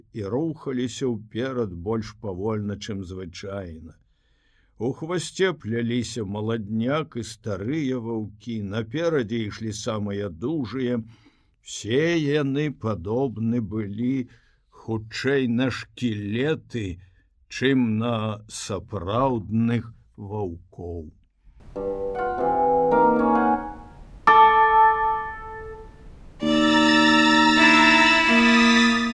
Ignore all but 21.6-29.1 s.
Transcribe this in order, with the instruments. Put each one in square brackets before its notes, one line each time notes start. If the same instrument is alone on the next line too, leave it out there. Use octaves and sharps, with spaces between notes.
[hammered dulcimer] G2
F4 F#5
C3 E3
A#3 D#4 A#4 F5
C#3 C#4
C5 F5 F#5 G#5
[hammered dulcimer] A4 [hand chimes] A5 D6
[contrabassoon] D#2 [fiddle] D5 [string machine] A#5 E6 A6
[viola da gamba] D4 [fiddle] E4
[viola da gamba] A#3 [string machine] D#6 A6 B6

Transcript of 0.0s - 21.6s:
і рухаліся ўперад больш павольна чым звычайна У хвасце пляліся маладняк і старыя ваўкі, наперадзе ішлі самыя дужыя. Все яны падобны былі хутчэй на шкілеты, чым на сапраўдных ваўкоў.